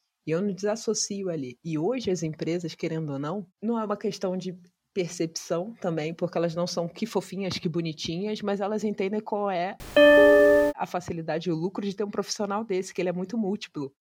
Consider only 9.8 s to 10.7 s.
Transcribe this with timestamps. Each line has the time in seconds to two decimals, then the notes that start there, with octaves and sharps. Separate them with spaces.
9.97 D4 D5
10.17 G#4
10.39 D4